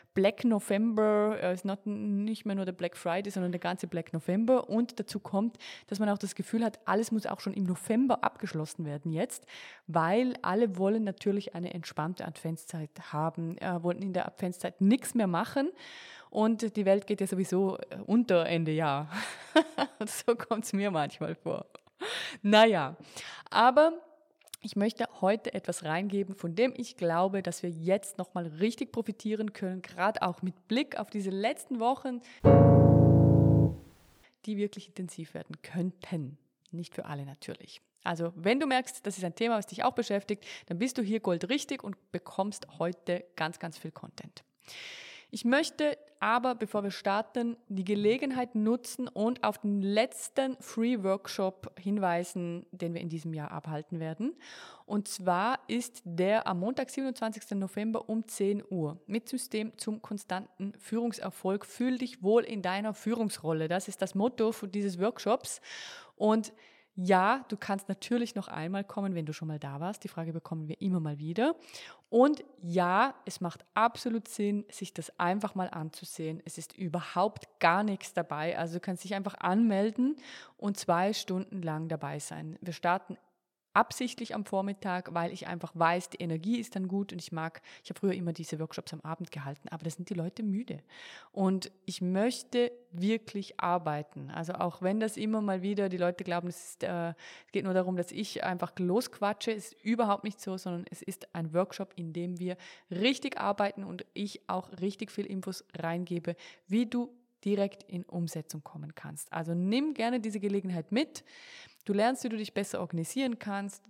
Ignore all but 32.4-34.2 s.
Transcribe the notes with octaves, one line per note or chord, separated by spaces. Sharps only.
E2 A2 C#3 A#3 D4 C#5